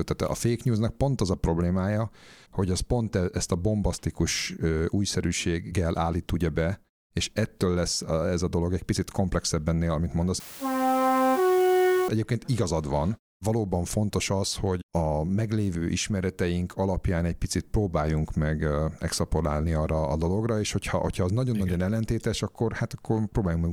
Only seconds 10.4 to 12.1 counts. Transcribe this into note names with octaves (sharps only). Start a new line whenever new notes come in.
C4
F#4